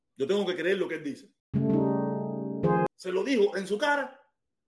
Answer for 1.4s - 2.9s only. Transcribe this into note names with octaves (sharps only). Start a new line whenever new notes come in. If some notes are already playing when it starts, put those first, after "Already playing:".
C#3 G3 A3
G3 D#4
D#3 F3 F4 G#4 C5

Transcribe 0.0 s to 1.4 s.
Yo tengo que creer lo que él dice.